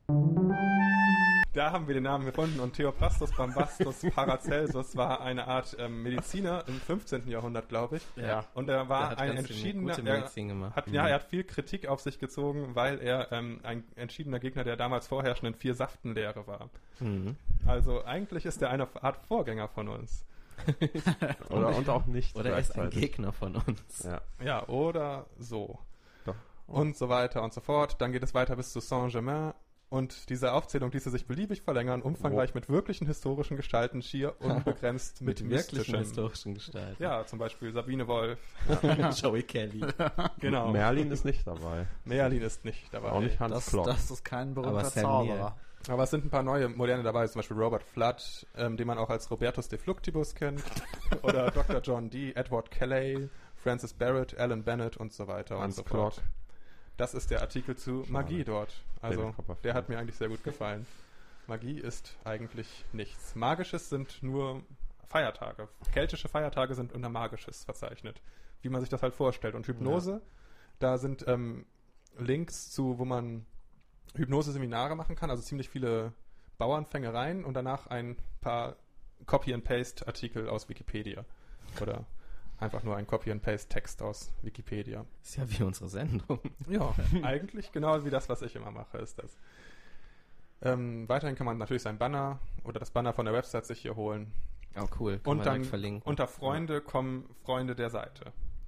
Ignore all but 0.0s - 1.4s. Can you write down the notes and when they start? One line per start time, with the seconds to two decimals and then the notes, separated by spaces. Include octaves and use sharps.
0.09 D3
0.23 E3
0.37 F#3
0.50 G3 G5
0.79 A5
1.07 F#3